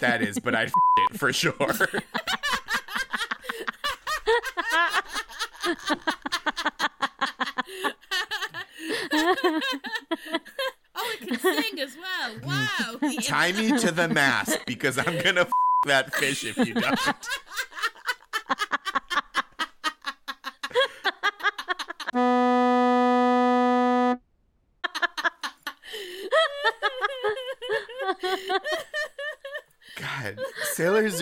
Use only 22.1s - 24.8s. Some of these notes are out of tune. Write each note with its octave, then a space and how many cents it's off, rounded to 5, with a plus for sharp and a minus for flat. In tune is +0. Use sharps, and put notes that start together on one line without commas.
B3 +5